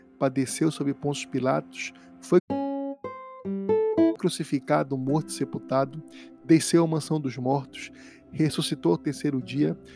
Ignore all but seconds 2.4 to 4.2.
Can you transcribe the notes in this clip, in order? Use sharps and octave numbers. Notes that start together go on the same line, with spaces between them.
C#4
C5
G3
A4
E4